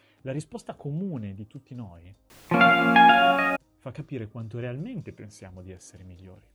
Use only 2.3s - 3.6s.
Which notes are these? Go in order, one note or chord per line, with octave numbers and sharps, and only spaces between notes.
F3 A#3 C#4
F5
F5
G#5
F#3 C#4 F5
D#5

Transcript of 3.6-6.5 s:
fa capire quanto realmente pensiamo di essere migliori.